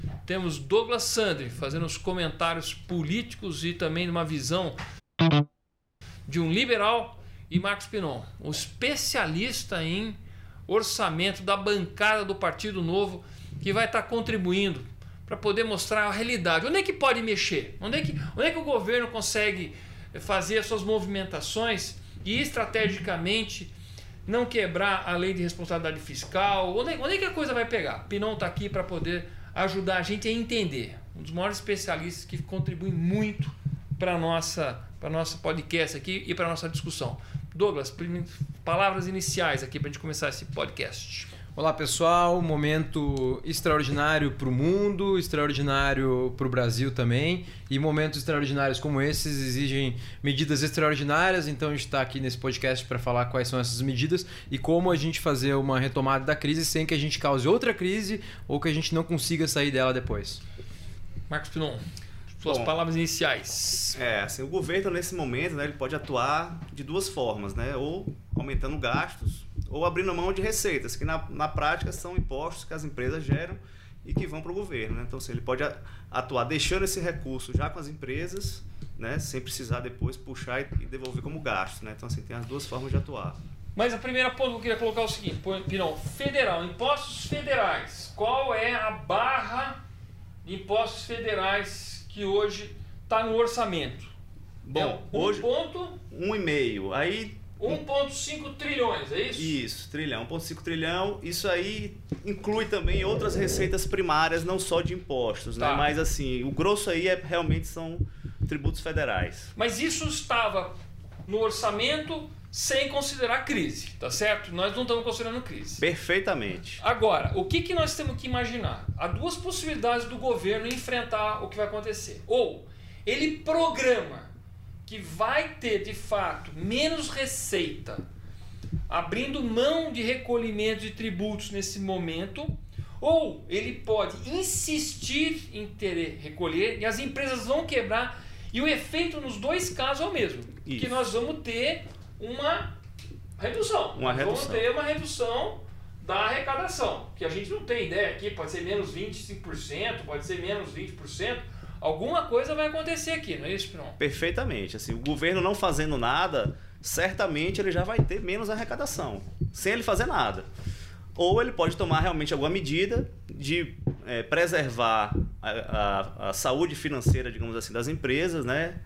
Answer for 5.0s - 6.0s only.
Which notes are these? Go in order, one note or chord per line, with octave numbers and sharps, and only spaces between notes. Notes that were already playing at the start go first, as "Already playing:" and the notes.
E3
D3